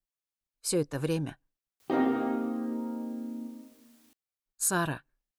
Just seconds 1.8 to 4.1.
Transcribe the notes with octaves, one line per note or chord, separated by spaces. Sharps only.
A#3 C4 D#4 G4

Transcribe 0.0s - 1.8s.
Все это время